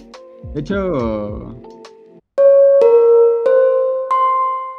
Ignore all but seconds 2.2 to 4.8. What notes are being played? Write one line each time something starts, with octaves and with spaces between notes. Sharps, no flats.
C#5
A#4
C5
C6